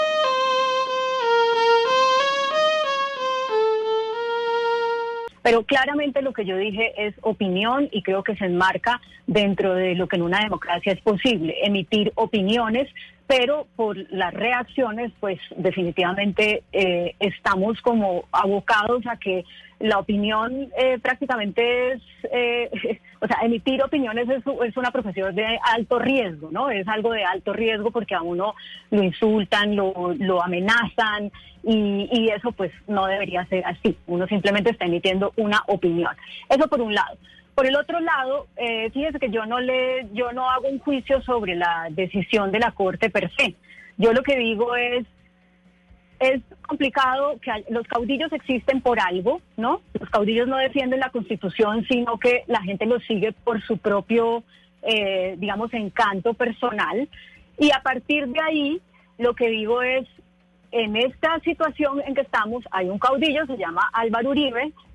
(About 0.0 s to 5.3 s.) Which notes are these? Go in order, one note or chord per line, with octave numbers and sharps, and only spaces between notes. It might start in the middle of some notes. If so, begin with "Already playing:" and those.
Already playing: D#5
C5
C5
A#4
A#4
C5
C#5
D#5
C#5
C5
A4
A4
A#4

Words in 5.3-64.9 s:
Pero claramente lo que yo dije es opinión y creo que se enmarca dentro de lo que en una democracia es posible, emitir opiniones pero por las reacciones, pues definitivamente eh, estamos como abocados a que la opinión eh, prácticamente es, eh, o sea, emitir opiniones es, es, una profesión de alto riesgo, ¿no? Es algo de alto riesgo porque a uno lo insultan, lo, lo amenazan y, y eso pues no debería ser así. Uno simplemente está emitiendo una opinión. Eso por un lado. Por el otro lado, eh, fíjese que yo no le, yo no hago un juicio sobre la decisión de la Corte per se. Yo lo que digo es, es complicado que los caudillos existen por algo, ¿no? Los caudillos no defienden la Constitución, sino que la gente los sigue por su propio, eh, digamos, encanto personal. Y a partir de ahí, lo que digo es, en esta situación en que estamos, hay un caudillo, se llama Álvaro Uribe.